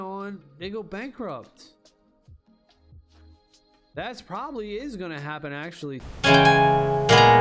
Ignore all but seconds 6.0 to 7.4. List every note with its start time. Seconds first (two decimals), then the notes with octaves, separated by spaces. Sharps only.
6.24 C#3 E3 G#3 C#4 G#5
6.34 G5
6.45 G#5
7.09 A#2 G#3 B3
7.17 A#5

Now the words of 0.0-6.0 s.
on they go bankrupt. That's probably is gonna happen actually